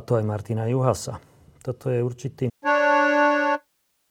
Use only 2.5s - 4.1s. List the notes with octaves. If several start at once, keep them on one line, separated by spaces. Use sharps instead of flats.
D4 C#5